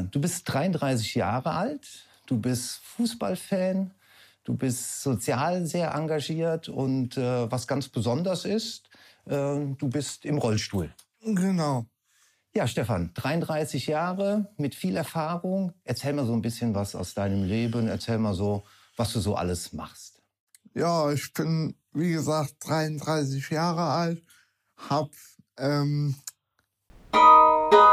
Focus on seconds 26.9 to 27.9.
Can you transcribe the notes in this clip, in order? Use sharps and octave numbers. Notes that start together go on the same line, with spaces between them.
D#4 A#4 D#5 B5
G#4 B4 D#5 A#5